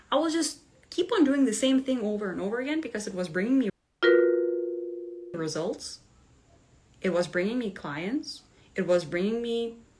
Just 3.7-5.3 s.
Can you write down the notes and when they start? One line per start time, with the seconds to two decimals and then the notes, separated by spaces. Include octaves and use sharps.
4.03 F4 F#4 A#4 B4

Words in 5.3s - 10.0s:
results. It was bringing me clients. It was bringing me